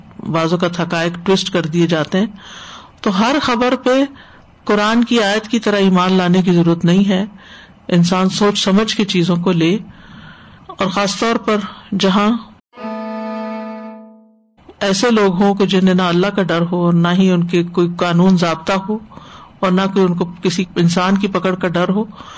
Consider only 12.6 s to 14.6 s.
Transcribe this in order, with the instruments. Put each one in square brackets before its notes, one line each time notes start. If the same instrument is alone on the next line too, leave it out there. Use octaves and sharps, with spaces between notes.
[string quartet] A3 B3